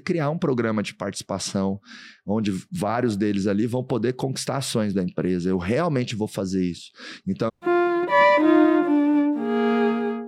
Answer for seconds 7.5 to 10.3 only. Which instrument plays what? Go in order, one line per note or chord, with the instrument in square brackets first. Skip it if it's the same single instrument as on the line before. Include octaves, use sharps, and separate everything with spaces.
[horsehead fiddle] F4
D5 B5
D#4 F4
D4
A#3 G#4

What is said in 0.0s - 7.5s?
criar um programa de participação, onde vários deles ali vão poder conquistar ações da empresa. Eu realmente vou fazer isso. Então